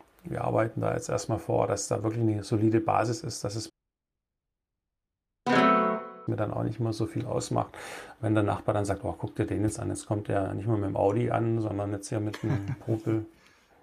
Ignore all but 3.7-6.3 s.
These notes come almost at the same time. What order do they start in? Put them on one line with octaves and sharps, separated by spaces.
B3 C4 G#3 F#3 A3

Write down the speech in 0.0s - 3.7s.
wir arbeiten da jetzt erstmal vor, dass da wirklich eine solide Basis ist, dass es